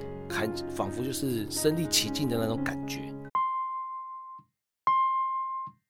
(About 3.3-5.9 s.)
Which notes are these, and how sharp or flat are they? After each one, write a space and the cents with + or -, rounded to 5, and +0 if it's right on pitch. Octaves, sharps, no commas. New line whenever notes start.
C6 +5
C6 +20